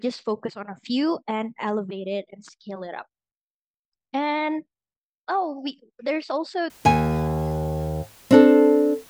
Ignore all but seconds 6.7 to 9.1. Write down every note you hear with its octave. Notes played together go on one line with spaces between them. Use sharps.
D#2 G#5
C4 D4 A4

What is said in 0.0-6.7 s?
just focus on a few and elevate it and scale it up. And oh, we there's also